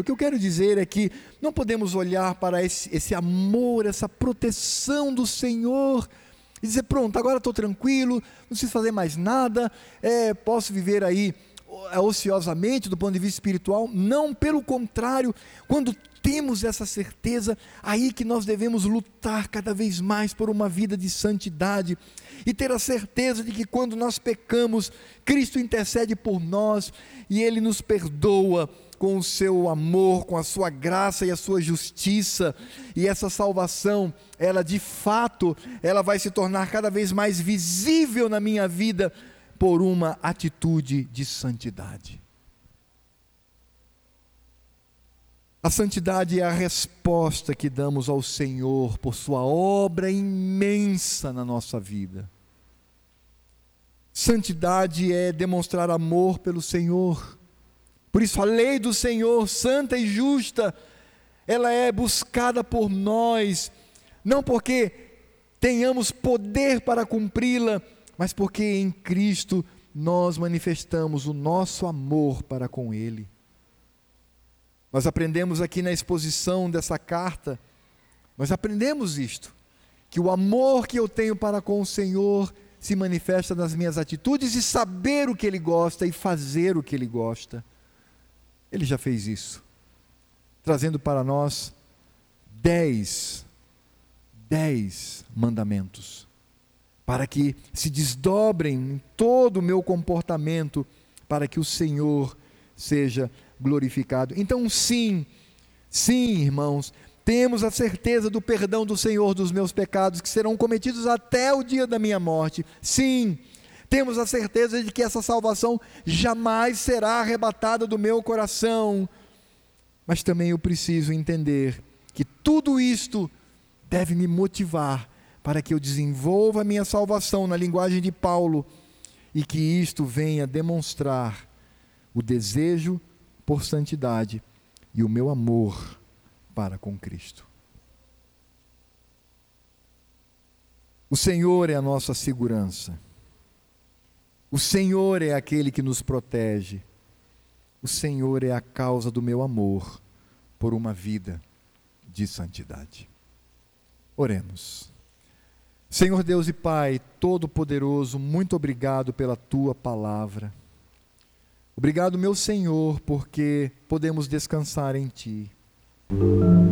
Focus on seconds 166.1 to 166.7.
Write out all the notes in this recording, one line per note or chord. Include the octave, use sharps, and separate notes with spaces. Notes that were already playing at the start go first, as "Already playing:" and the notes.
Already playing: G2
F4 A4
F3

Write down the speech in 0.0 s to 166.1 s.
O que eu quero dizer é que não podemos olhar para esse, esse amor, essa proteção do Senhor e dizer: pronto, agora estou tranquilo, não preciso fazer mais nada, é, posso viver aí ociosamente do ponto de vista espiritual. Não, pelo contrário, quando temos essa certeza, aí que nós devemos lutar cada vez mais por uma vida de santidade e ter a certeza de que quando nós pecamos, Cristo intercede por nós e Ele nos perdoa com o seu amor, com a sua graça e a sua justiça, e essa salvação, ela de fato, ela vai se tornar cada vez mais visível na minha vida por uma atitude de santidade. A santidade é a resposta que damos ao Senhor por Sua obra imensa na nossa vida. Santidade é demonstrar amor pelo Senhor. Por isso, a lei do Senhor, santa e justa, ela é buscada por nós, não porque tenhamos poder para cumpri-la, mas porque em Cristo nós manifestamos o nosso amor para com Ele. Nós aprendemos aqui na exposição dessa carta, nós aprendemos isto, que o amor que eu tenho para com o Senhor se manifesta nas minhas atitudes e saber o que Ele gosta e fazer o que Ele gosta. Ele já fez isso, trazendo para nós dez, dez mandamentos, para que se desdobrem em todo o meu comportamento, para que o Senhor seja glorificado. Então, sim, sim, irmãos, temos a certeza do perdão do Senhor dos meus pecados que serão cometidos até o dia da minha morte. Sim, temos a certeza de que essa salvação jamais será arrebatada do meu coração. Mas também eu preciso entender que tudo isto deve me motivar para que eu desenvolva a minha salvação na linguagem de Paulo e que isto venha demonstrar o desejo por santidade e o meu amor para com Cristo. O Senhor é a nossa segurança. O Senhor é aquele que nos protege. O Senhor é a causa do meu amor por uma vida de santidade. Oremos. Senhor Deus e Pai Todo-Poderoso, muito obrigado pela tua palavra. Obrigado, meu Senhor, porque podemos descansar em Ti.